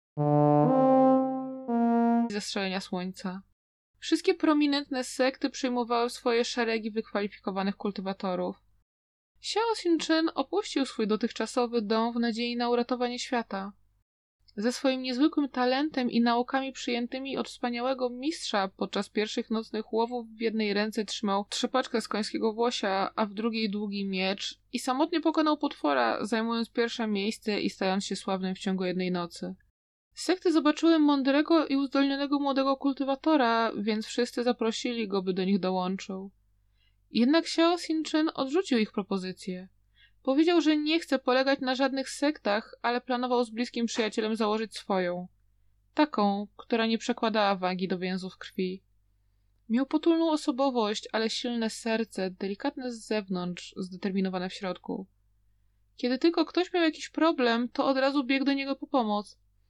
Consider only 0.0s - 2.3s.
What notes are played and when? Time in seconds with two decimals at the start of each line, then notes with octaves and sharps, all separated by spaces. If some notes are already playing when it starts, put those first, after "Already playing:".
0.18 D3
0.68 C4
1.69 A#3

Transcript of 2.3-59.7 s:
zestrzelenia słońca. Wszystkie prominentne sekty przyjmowały swoje szeregi wykwalifikowanych kultywatorów. Xiao Xinchen opuścił swój dotychczasowy dom w nadziei na uratowanie świata. Ze swoim niezwykłym talentem i naukami przyjętymi od wspaniałego mistrza podczas pierwszych nocnych łowów w jednej ręce trzymał trzepaczkę z końskiego włosia, a w drugiej długi miecz i samotnie pokonał potwora, zajmując pierwsze miejsce i stając się sławnym w ciągu jednej nocy. Sekty zobaczyły mądrego i uzdolnionego młodego kultywatora, więc wszyscy zaprosili go, by do nich dołączył. Jednak Xiao Xinchen odrzucił ich propozycję. Powiedział, że nie chce polegać na żadnych sektach, ale planował z bliskim przyjacielem założyć swoją. Taką, która nie przekładała wagi do więzów krwi. Miał potulną osobowość, ale silne serce, delikatne z zewnątrz, zdeterminowane w środku. Kiedy tylko ktoś miał jakiś problem, to od razu biegł do niego po pomoc.